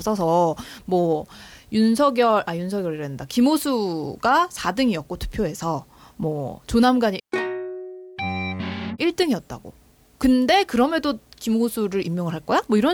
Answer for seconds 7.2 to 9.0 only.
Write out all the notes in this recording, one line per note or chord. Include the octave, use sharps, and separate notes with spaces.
F#4 D#5 A#5
F#2 G5
A3 G4